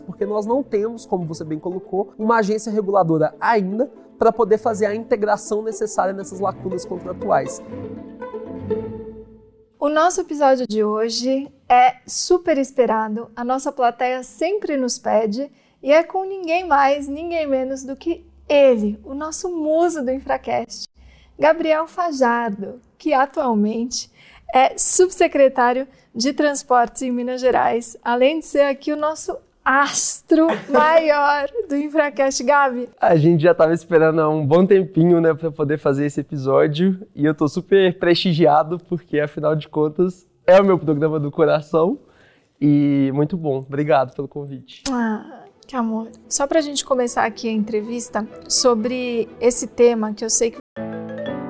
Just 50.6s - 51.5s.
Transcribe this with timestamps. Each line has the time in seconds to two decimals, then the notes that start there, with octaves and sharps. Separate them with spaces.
50.76 A2 E3 A3 C#5
50.93 B4
51.09 C5
51.18 D5
51.26 C#3 F#3 B3 D4 C#5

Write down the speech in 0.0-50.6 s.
porque nós não temos, como você bem colocou, uma agência reguladora ainda para poder fazer a integração necessária nessas lacunas contratuais. O nosso episódio de hoje é super esperado, a nossa plateia sempre nos pede e é com ninguém mais, ninguém menos do que ele, o nosso muso do Infracast, Gabriel Fajardo, que atualmente é subsecretário de Transportes em Minas Gerais, além de ser aqui o nosso astro maior do Infracast, Gabi. A gente já estava esperando há um bom tempinho, né, para poder fazer esse episódio e eu tô super prestigiado porque afinal de contas é o meu programa do coração e muito bom. Obrigado pelo convite. Ah, que amor. Só para a gente começar aqui a entrevista sobre esse tema que eu sei que